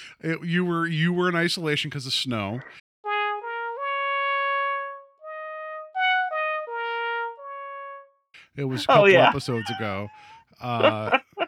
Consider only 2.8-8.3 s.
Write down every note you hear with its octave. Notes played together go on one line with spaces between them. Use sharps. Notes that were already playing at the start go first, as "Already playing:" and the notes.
G#4
A#4
C#5
D#5
F#5
D#5
A#4
C#5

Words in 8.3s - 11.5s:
It was a Oh, couple yeah. episodes ago. Uh,